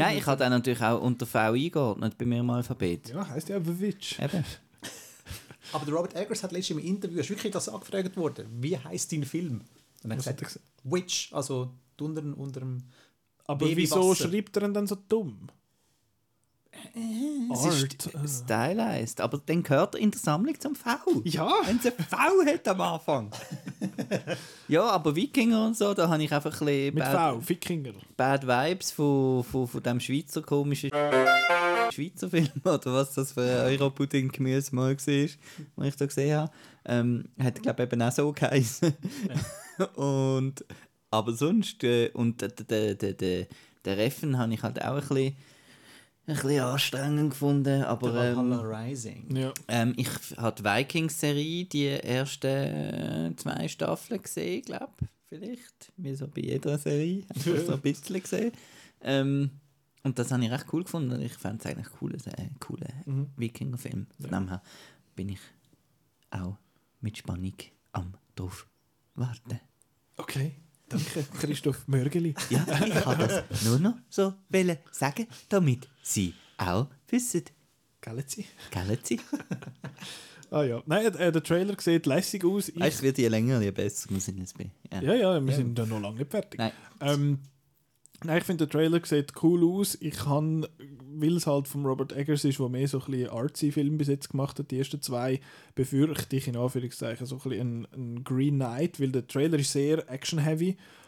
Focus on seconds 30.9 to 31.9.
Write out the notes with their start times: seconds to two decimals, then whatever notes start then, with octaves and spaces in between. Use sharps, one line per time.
30.92 D3
31.10 C3
31.25 F5
31.48 F3
31.74 A#3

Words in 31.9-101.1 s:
Schweizer Film, oder was das für ein Europudding-Gemüse mal war, was ich da gesehen habe. Ähm, hat, glaube ich, eben auch so geheißen. und, aber sonst, äh, und der, der, der, der, der Reffen habe ich halt auch ein bisschen, ein bisschen anstrengend gefunden, aber... der ähm, Rising. Ja. ähm, ich habe die Vikings-Serie, die ersten äh, zwei Staffeln gesehen, glaube vielleicht. Wie so bei jeder Serie. Einfach so ein bisschen gesehen. Ähm, und das habe ich recht cool gefunden. Ich fand es eigentlich ein cooler, äh, cooler Wikinger-Film. Von dem her bin ich auch mit Spannung am drauf warten. Okay. Danke, Christoph Mörgeli. Ja, ich habe das nur noch so wollen sagen, damit Sie auch wissen. Galaxy. Sie? Ah ja. Nein, äh, der Trailer sieht lässig aus. Ich, Es wird je länger, je besser muss ich jetzt bin. Ja. ja, ja, wir sind ja noch lange nicht fertig. Nein. Ähm, nein, ich finde, der Trailer sieht cool aus. Ich kann, weil es halt von Robert Eggers ist, der mehr so ein bisschen artsy Film bis jetzt gemacht hat, die ersten zwei, befürchte ich in Anführungszeichen so ein bisschen einen, Green Knight, weil der Trailer ist sehr action-heavy,